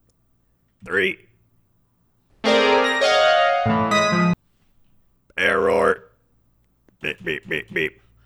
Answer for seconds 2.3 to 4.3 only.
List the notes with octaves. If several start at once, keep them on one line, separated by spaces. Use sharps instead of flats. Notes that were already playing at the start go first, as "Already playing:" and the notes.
A3 C4 G#4 A#4 C5 D5
A#6
C#5 D#5 F5 F#5
A2 E3
G#3 D#6 B6
F3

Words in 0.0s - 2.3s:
three.